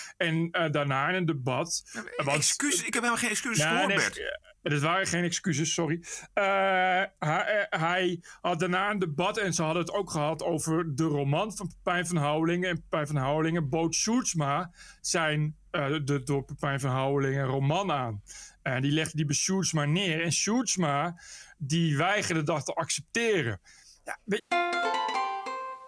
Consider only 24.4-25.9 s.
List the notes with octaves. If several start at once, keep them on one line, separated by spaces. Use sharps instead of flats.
F4 F5
F5
A4 C5
B5
B5
G4 C6
C5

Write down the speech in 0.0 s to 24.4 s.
En uh, daarna in een debat... Ja, excuses? Ik heb helemaal geen excuses ja, gehoord, Bert. Nee, het waren geen excuses, sorry. Uh, hij, hij, had daarna een debat en ze hadden het ook gehad over de roman van Pijn van Houwelingen. En Pijn van Houwelingen bood Sjoerdsma zijn uh, de door Pepijn van Houwelingen roman aan. En die legde die bij Sjoerdsma neer. En Sjoerdsma die weigerde dat te accepteren. Ja,